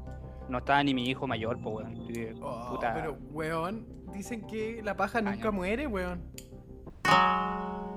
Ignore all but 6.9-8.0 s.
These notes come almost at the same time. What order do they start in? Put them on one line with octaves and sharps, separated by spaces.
F#4 G#3 F#3